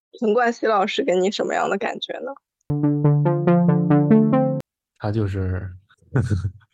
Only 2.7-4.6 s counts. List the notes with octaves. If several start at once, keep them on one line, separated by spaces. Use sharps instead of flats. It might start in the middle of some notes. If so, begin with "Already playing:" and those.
Already playing: D3
D3
D3
F3
F3
D3
D3
A3
C4